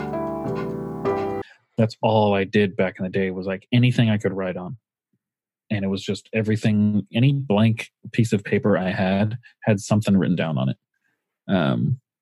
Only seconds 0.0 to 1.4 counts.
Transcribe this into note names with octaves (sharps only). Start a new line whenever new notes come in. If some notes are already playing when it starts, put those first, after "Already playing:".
Already playing: D2 D3 G3
E4
D2 C3 E3 G3
A1 G2 E3 G4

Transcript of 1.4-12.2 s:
that's all i did back in the day was like anything i could write on. And it was just everything any blank piece of paper i had had something written down on it um,